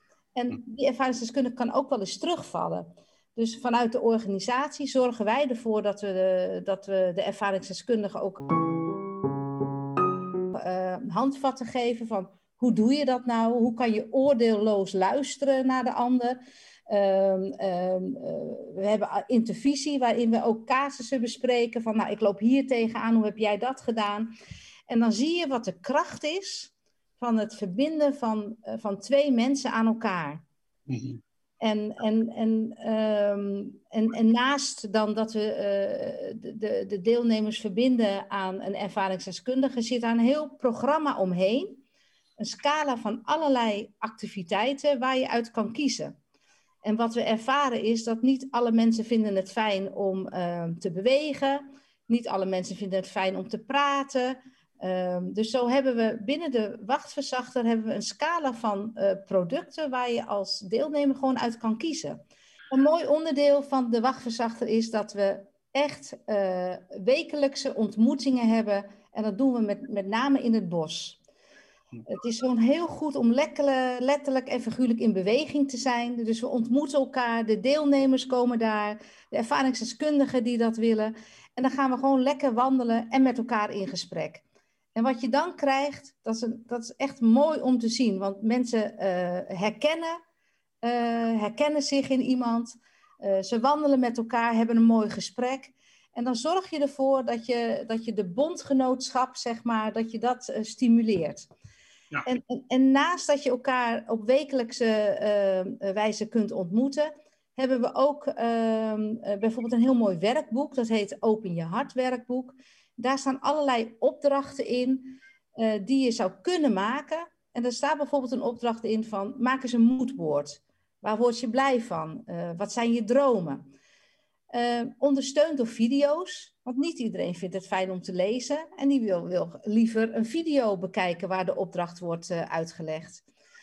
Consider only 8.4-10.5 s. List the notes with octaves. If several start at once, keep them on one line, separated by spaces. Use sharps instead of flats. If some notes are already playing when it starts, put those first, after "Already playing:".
Already playing: C#3
E3 C#6
G3
C#3
C#3
F#3 D#6
F#3